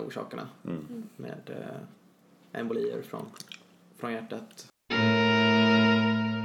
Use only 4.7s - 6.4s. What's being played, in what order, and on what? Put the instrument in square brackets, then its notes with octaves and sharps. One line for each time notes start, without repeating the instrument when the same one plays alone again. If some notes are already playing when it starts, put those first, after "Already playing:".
[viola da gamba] A2 A#4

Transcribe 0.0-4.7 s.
orsakerna Mm. med eh, embolier från, från hjärtat,